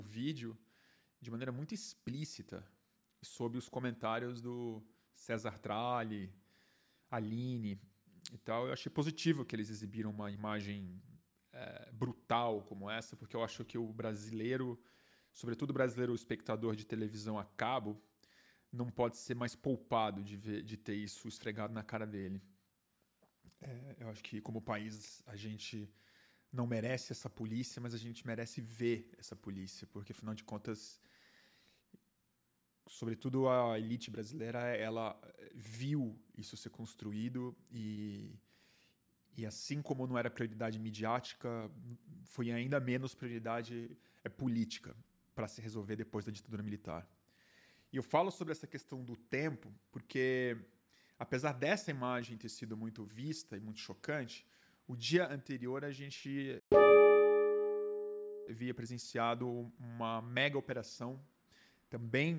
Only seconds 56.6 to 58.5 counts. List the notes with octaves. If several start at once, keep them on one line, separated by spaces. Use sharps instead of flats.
G#4 D5